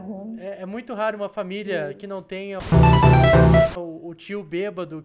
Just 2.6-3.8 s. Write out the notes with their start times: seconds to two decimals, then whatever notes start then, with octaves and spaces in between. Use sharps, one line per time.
2.72 D2 C3 E3
2.83 A5
2.93 B5
3.03 D2 C3 E3 A5
3.13 G5
3.24 E5
3.33 D2 C3 E3 C5
3.54 E5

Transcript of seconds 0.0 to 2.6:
comum. É, é, muito raro uma família que não tenha